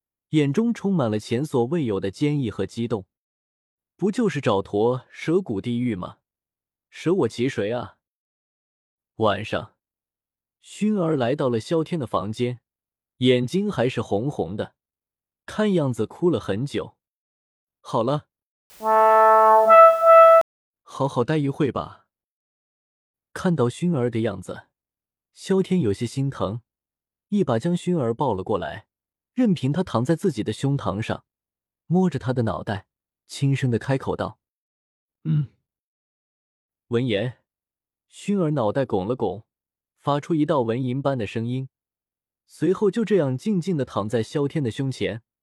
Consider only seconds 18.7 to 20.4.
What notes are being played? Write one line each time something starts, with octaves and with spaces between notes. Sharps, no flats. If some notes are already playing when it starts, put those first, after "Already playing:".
A3
E5
E5